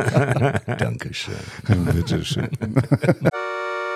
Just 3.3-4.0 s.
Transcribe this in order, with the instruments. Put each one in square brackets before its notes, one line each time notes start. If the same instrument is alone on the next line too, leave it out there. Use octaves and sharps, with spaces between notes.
[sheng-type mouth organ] F#4 A#4 D5 F#5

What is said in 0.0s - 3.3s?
Dankeschön. Bitteschön.